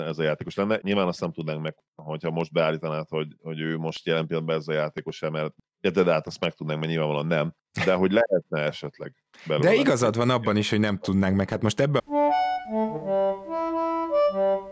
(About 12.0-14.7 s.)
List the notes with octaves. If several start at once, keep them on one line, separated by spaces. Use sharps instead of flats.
D4
F#5
A3
D#3
G3
E4
E4
D5
G3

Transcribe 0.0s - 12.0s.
ez a játékos lenne. Nyilván azt nem tudnánk meg, hogyha most beállítanád, hogy, hogy ő most jelen pillanatban ez a játékos, mert de hát azt meg tudnánk, mert nyilvánvalóan nem. De hogy lehetne esetleg belőle. De igazad van abban is, hogy nem tudnánk meg. Hát most ebbe